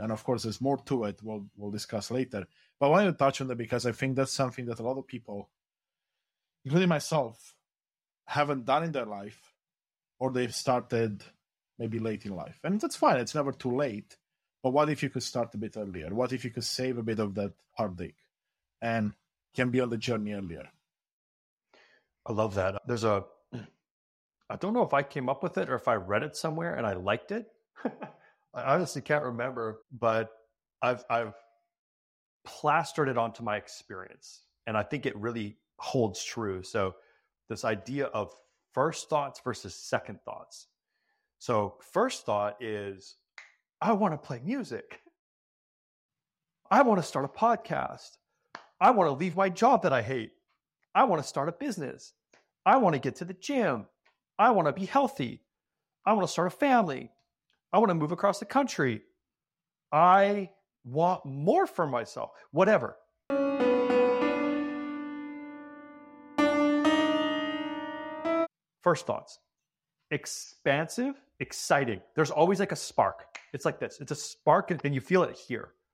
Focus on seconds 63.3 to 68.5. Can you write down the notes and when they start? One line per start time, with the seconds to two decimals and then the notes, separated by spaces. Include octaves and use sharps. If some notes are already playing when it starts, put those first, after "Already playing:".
Already playing: C#4 D4
63.60 B3
63.90 B3
64.21 D4
66.38 D4
66.85 D#4
68.25 E4